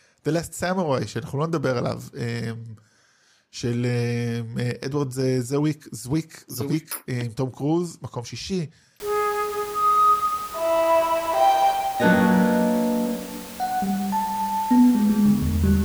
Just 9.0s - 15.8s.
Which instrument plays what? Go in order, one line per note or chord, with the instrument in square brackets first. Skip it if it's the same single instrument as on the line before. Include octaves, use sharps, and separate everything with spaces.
[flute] G#4
D#6
[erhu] E4
G5
[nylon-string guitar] F#3 A#3 D4 B4 C#5 D#5
[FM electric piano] F#5
G3
A5
B3
G#3
G#3
D3
E2
G3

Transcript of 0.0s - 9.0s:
The Last Samurai שאנחנו לא נדבר עליו אמ, של אמ, אדוארד זוויק זוויק זוויק עם תום קרוז מקום שישי.